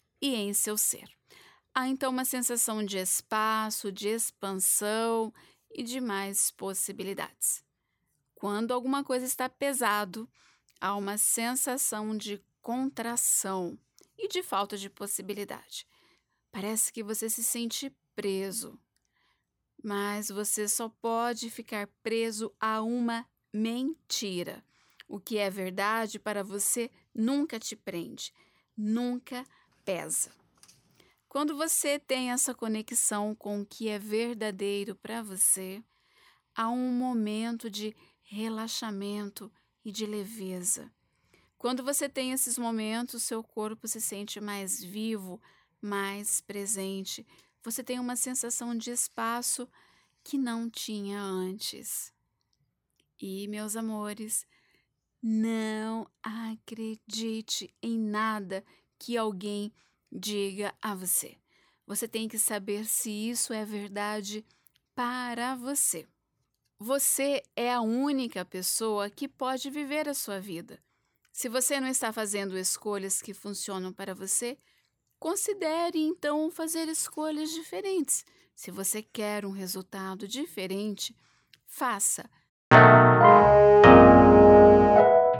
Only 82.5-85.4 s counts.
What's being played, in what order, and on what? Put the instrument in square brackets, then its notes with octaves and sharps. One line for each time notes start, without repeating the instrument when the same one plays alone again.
[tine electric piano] B2 E5 [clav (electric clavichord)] D#3 F#3 A3
[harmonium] G#3 [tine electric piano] F5 B5 C6
[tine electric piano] C#2
[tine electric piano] A1 F#2 C4 [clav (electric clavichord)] A#2 D#5
[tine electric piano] B4 E5 F#5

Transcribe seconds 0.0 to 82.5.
e em seu ser. Há então uma sensação de espaço, de expansão e de mais possibilidades. Quando alguma coisa está pesado, há uma sensação de contração e de falta de possibilidade. Parece que você se sente preso. Mas você só pode ficar preso a uma mentira. O que é verdade para você nunca te prende, nunca pesa. Quando você tem essa conexão com o que é verdadeiro para você, há um momento de relaxamento e de leveza. Quando você tem esses momentos, seu corpo se sente mais vivo, mais presente. Você tem uma sensação de espaço que não tinha antes. E, meus amores, não acredite em nada que alguém diga a você. Você tem que saber se isso é verdade para você. Você é a única pessoa que pode viver a sua vida. Se você não está fazendo escolhas que funcionam para você, considere então fazer escolhas diferentes. Se você quer um resultado diferente, faça